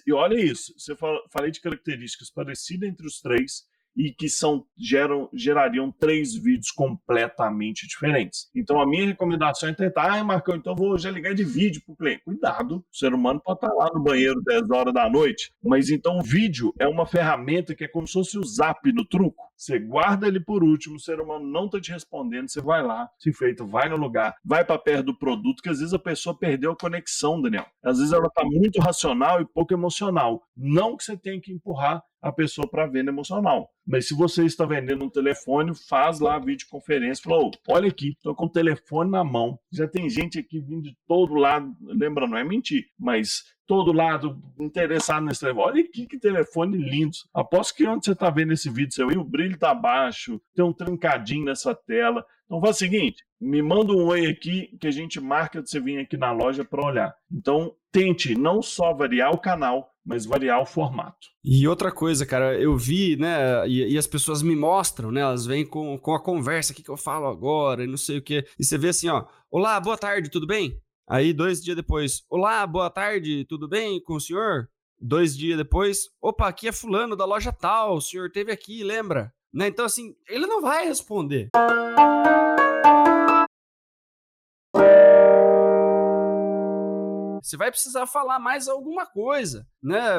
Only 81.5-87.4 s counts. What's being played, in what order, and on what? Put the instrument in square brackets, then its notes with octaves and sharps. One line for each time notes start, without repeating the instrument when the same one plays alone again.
[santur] A#3
F5
D4
D#4
C#5
D4
E4
E6
[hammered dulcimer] G3 D#4 G4 A#4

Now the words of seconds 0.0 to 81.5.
E olha isso, você fala, falei de características parecidas entre os três, e que são geram, gerariam três vídeos completamente diferentes. Então a minha recomendação é tentar, ah, Marcão, então vou já ligar de vídeo para o cliente. Cuidado, o ser humano pode estar lá no banheiro 10 horas da noite, mas então o vídeo é uma ferramenta que é como se fosse o zap no truco. Você guarda ele por último, o ser humano não está te respondendo, você vai lá, se feito, vai no lugar, vai para perto do produto, que às vezes a pessoa perdeu a conexão, Daniel. Às vezes ela está muito racional e pouco emocional. Não que você tenha que empurrar a pessoa para venda emocional. Mas se você está vendendo um telefone, faz lá a videoconferência, falou, olha aqui, estou com o telefone na mão, já tem gente aqui vindo de todo lado, lembra, não é mentir, mas todo lado interessado nesse telefone. Olha aqui que telefone lindo. Aposto que onde você está vendo esse vídeo seu aí, o brilho está baixo, tem um trincadinho nessa tela. Então faz o seguinte, me manda um oi aqui que a gente marca de você vir aqui na loja para olhar. Então tente não só variar o canal, mas variar o formato. E outra coisa, cara, eu vi, né, e, e, as pessoas me mostram, né, elas vêm com, com a conversa aqui que eu falo agora e não sei o quê. E você vê assim, ó, olá, boa tarde, tudo bem? Aí, dois dias depois, olá, boa tarde, tudo bem com o senhor? Dois dias depois, opa, aqui é fulano da loja tal, o senhor teve aqui, lembra? Né? Então, assim, ele não vai responder.